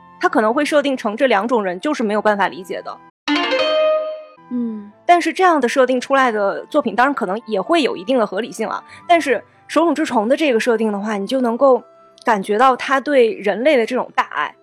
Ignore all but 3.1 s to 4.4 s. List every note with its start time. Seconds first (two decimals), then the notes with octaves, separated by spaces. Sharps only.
3.28 D4
3.35 F4
3.43 A#3
3.51 C5
3.59 D#5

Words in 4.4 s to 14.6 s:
嗯，但是这样的设定出来的作品，当然可能也会有一定的合理性啊。但是手冢治虫的这个设定的话，你就能够感觉到他对人类的这种大爱。